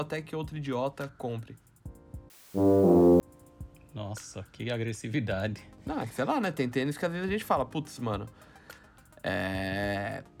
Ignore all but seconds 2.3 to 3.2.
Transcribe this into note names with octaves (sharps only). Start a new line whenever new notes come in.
G2
F2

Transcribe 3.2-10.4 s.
Nossa, que agressividade. Não, é que sei lá, né? Tem tênis que às vezes a gente fala, putz, mano. É.